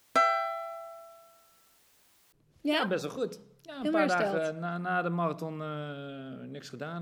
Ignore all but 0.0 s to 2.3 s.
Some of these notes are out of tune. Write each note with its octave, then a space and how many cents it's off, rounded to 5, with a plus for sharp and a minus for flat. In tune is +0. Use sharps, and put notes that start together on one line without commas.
E5 +25 G5 +0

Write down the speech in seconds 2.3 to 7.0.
ja, Ja? best wel goed. Ja, een paar dagen na, na de marathon eh, niks gedaan.